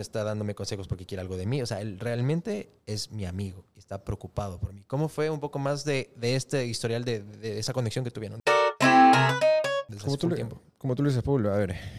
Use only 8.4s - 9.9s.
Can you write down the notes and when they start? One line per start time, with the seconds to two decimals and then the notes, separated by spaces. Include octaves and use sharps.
8.47 F#4 A4 A#4 D5
8.81 A3 C4 E4 G4
9.13 C3 A3 G#4 A#4
9.29 B4
9.41 D#4
9.64 C#5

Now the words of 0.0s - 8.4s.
está dándome consejos porque quiere algo de mí, o sea, él realmente es mi amigo y está preocupado por mí. ¿Cómo fue un poco más de, de este historial, de, de esa conexión que tuvieron